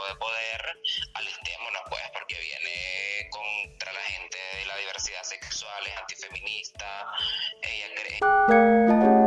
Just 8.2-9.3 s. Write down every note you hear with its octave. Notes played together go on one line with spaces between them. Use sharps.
G#4 G5 D6 F#6
A3 A#4 D5 F5 G#6 C#7
A3 F4 D#5 A5
C#4 G4 G#4 C#5 F#5